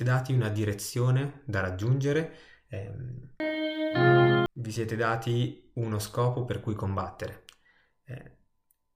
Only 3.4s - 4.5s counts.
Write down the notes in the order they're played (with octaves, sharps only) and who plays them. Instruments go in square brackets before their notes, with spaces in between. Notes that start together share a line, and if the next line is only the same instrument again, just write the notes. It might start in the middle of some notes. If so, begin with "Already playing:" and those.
Already playing: [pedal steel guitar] D#4
[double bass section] C3 F3 G#3 C4 [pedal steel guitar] F4